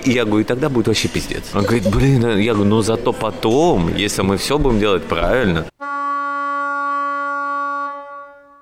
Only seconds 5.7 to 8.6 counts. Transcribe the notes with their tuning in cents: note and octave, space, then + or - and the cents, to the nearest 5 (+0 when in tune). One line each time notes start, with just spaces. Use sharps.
C#4 +40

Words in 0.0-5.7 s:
и я говорю, и тогда будет вообще пиздец. Он говорит, блин, э, я говорю, ну зато потом, если мы все будем делать правильно,